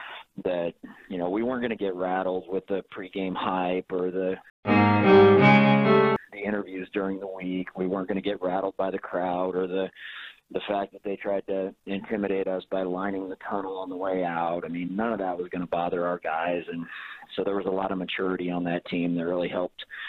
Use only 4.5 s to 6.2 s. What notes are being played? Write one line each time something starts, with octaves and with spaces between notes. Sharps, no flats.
G#2 A#3
G#2 G3
C#3 G#3
G3 A3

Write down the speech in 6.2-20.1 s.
the interviews during the week we weren't going to get rattled by the crowd or the the fact that they tried to intimidate us by lining the tunnel on the way out. I mean, none of that was going to bother our guys, and so there was a lot of maturity on that team that really helped